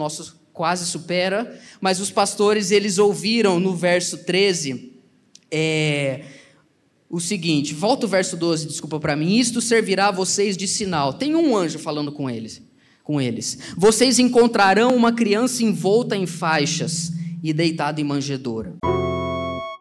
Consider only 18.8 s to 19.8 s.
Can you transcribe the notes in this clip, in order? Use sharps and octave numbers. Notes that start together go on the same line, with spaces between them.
F2 C3 F#4 E5 B5 C#6